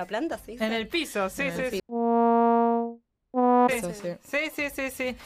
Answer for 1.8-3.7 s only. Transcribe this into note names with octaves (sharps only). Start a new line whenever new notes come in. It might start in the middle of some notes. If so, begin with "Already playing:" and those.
A#3
B3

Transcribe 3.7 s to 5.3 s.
piso, sí. Sí, sí, sí, sí.